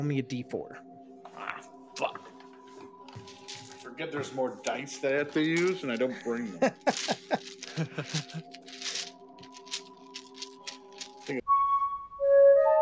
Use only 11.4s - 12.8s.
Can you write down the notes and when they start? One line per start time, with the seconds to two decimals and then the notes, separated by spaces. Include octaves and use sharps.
11.48 C#6
11.66 C#6
12.20 C#5
12.56 D#5
12.66 A5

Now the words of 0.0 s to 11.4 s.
me a d4. Ah, fuck. Forget there's more dice that I have to use, and I don't bring them. I think